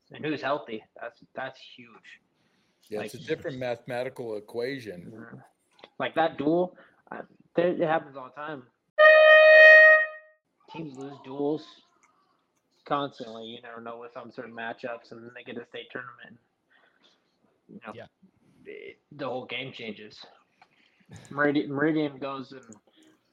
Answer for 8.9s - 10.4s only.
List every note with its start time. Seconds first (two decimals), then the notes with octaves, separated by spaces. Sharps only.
8.99 D#5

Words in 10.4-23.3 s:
Teams lose duels constantly. You never know with some certain matchups and then they get a state tournament. You know yeah. the, the whole game changes. Meridian, meridian goes and